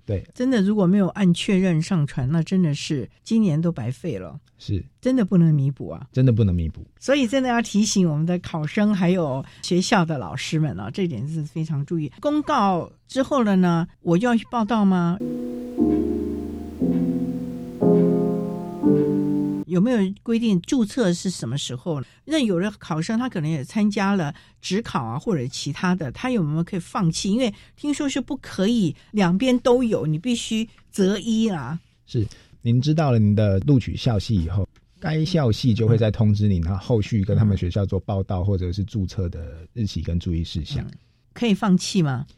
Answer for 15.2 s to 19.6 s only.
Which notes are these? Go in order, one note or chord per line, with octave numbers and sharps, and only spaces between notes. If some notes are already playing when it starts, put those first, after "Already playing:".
Already playing: D#3 B3 F4 G#4
D#2 D#3 G#3 D4 F4
C3 F3 B3
C3 F3 G#3
D3 G3 D4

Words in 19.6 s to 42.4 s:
有没有规定注册是什么时候？那有的考生他可能也参加了职考啊，或者其他的，他有没有可以放弃？因为听说是不可以两边都有，你必须择一啦。是，您知道了您的录取校系以后。该校系就会再通知您，然后后续跟他们学校做报道或者是注册的日期跟注意事项。可以放弃吗？